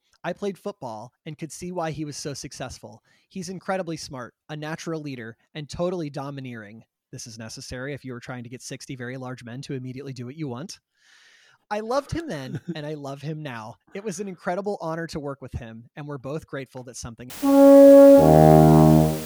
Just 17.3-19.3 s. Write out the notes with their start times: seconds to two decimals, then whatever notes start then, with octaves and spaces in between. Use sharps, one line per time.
17.43 C#4
18.18 D#2